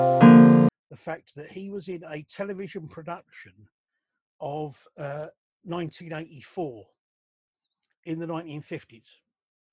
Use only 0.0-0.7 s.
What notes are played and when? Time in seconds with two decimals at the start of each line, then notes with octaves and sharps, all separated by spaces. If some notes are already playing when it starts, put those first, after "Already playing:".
Already playing: C3 F4
0.21 D3 F3 A#3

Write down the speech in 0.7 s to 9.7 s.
the fact that he was in a television production of uh, 1984 in the 1950s.